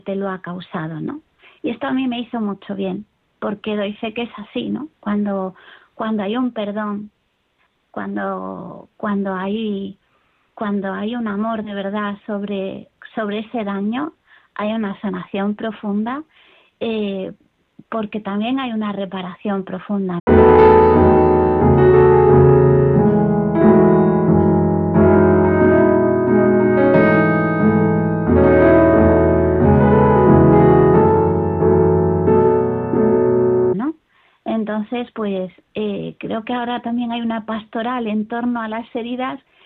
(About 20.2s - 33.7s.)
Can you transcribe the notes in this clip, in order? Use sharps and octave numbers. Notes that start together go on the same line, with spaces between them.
E2 D#3 F#3 A3 B4
A4
G#4
A4
E2 D#3 F#3 A3
E2 C#3 F#3 A3 G#4
F#4
A4
G#4
E2 C#3 F#3 A3
A2 E3 G#3
E4
A2 E3 G#3 F#4
F#2 E3 G#3
F#2 E3 G#3 E4
D#4
D#4
B2 G#3 D#4
E4
D#4
B2 G#3 D#4
D#4
D#4
C#4
G#2 E3 A3 D#4
G#2 E3 A3
E2 B2 A3
C#4
D#4
E4
E4
F#4
E2 B2 A3
E2 C#3 E3 G#3
B4
A4
G#4
F#4
E2 C#3 E3 G#3 E4
G#4
F#4
F#2 E3 A3 A4
F#2 E3 A3
B2 F#3 A3 A4
B2 F#3 A3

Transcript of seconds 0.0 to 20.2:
te lo ha causado, ¿no? Y esto a mí me hizo mucho bien, porque doy fe que es así, ¿no? Cuando, cuando hay un perdón, cuando, cuando hay cuando hay un amor de verdad sobre, sobre ese daño, hay una sanación profunda, eh, porque también hay una reparación profunda,